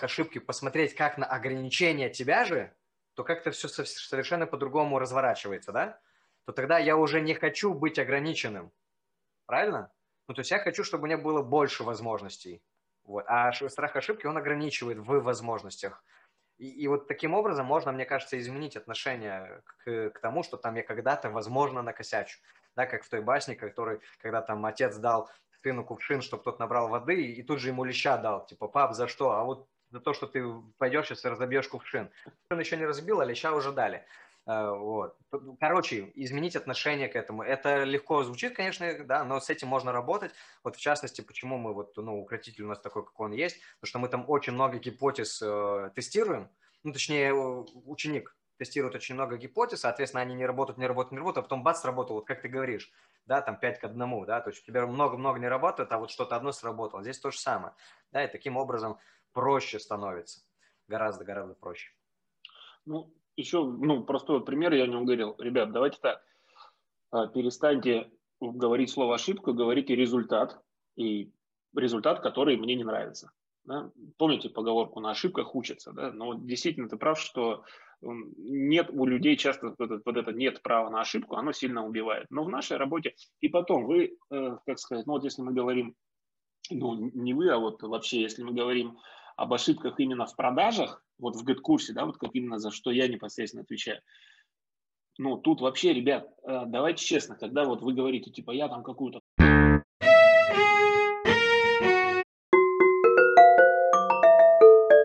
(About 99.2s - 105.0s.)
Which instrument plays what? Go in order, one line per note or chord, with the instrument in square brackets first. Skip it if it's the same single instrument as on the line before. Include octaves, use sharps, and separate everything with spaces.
[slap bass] D2
[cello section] E5
G#4
A#4
F#4
[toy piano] F#4
F#4
A#4
B4
F5
C5
D6
A#5
E5
E5
A4
D5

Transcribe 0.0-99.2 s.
ошибки посмотреть как на ограничение тебя же, то как-то все совершенно по-другому разворачивается, да? То тогда я уже не хочу быть ограниченным. Правильно? Ну, то есть я хочу, чтобы у меня было больше возможностей. Вот. А страх ошибки, он ограничивает в возможностях. И, и вот таким образом можно, мне кажется, изменить отношение к, к тому, что там я когда-то, возможно, накосячу. Да, как в той басне, который, когда там отец дал сыну кувшин, чтобы тот набрал воды, и тут же ему леща дал. Типа, пап, за что? А вот за то, что ты пойдешь сейчас и разобьешь кувшин. Он еще не разбил, а леща уже дали. Э, вот. Короче, изменить отношение к этому. Это легко звучит, конечно, да, но с этим можно работать. Вот в частности, почему мы вот, ну, укротитель у нас такой, как он есть, потому что мы там очень много гипотез э, тестируем, ну, точнее, ученик тестирует очень много гипотез, соответственно, они не работают, не работают, не работают, а потом бац, сработал, вот как ты говоришь, да, там 5 к 1, да, то есть у тебя много-много не работает, а вот что-то одно сработало. Здесь то же самое, да, и таким образом проще становится, гораздо-гораздо проще. Ну, еще, ну, простой вот пример я не говорил. Ребят, давайте так, а, перестаньте говорить слово ошибка, говорите результат, и результат, который мне не нравится. Да? Помните поговорку «на ошибках учатся», да? но действительно ты прав, что нет у людей часто вот это, вот это нет права на ошибку, оно сильно убивает. Но в нашей работе, и потом вы, э, как сказать, ну вот если мы говорим, ну не вы, а вот вообще, если мы говорим об ошибках именно в продажах, вот в GetCourse, да, вот как именно за что я непосредственно отвечаю. Ну, тут вообще, ребят, э, давайте честно, когда вот вы говорите, типа, я там какую-то